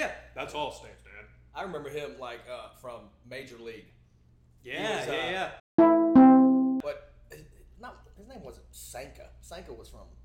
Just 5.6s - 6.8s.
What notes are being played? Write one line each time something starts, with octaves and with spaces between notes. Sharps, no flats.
E4
C4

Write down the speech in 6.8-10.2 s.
But his, not his name wasn't Sanka. Sanka was from